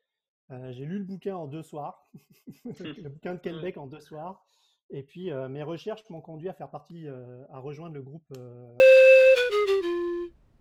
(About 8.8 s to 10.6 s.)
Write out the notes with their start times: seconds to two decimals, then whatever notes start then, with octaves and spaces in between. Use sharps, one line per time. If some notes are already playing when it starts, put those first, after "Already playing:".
Already playing: C5
9.36 B4
9.51 G#4
9.66 G4
9.82 F4